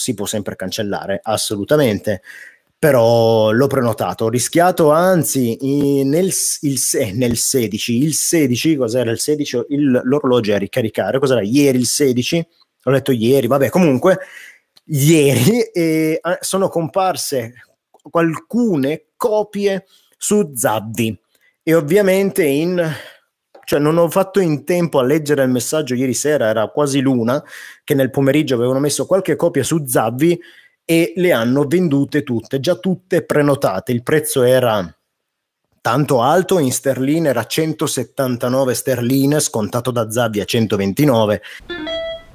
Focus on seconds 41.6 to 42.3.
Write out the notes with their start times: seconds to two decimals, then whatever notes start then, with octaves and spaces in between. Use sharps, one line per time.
41.70 F4
41.78 D#4
41.87 E5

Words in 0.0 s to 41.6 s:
si può sempre cancellare, assolutamente, però l'ho prenotato, ho rischiato anzi nel, il, nel 16, il 16, cos'era il 16? Il, l'orologio a ricaricare, cos'era? Ieri il 16? Ho letto ieri, vabbè comunque ieri eh, sono comparse alcune copie su Zabdi. E ovviamente in cioè non ho fatto in tempo a leggere il messaggio ieri sera, era quasi l'una, che nel pomeriggio avevano messo qualche copia su Zabvi e le hanno vendute tutte, già tutte prenotate. Il prezzo era tanto alto, in sterline era 179 sterline, scontato da Zabvi a 129,